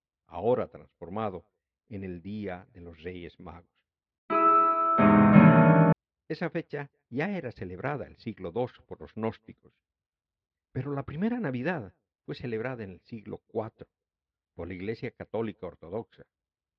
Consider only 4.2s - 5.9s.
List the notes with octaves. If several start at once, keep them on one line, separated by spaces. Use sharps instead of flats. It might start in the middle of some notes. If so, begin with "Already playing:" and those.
E4 G#4 E6
E2 G#2 C3 D#4
D#3 E3 G3 A#3 C#4 D4